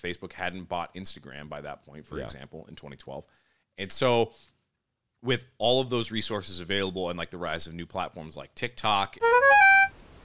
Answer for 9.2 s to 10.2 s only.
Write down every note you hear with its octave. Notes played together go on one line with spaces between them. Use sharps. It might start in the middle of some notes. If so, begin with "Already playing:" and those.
A#4
B4
C#5
G#5
G5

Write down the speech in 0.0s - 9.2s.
Facebook hadn't bought Instagram by that point, for Yeah. example, in 2012. And so with all of those resources available and like the rise of new platforms like TikTok